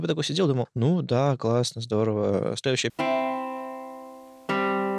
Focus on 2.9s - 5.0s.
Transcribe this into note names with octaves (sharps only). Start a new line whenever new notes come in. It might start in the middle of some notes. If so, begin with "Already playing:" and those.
C4 E4
G3 C4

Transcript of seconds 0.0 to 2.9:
бы такой сидел, думал, ну да, классно, здорово, следующая